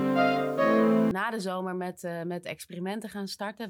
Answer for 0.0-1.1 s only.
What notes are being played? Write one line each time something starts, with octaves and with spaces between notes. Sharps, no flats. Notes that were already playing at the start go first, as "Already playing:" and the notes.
Already playing: D3 G3 C4
D#5 F5
E3 A3 C4 C#5 D#5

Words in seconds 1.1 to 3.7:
na de zomer met, met experimenten gaan starten.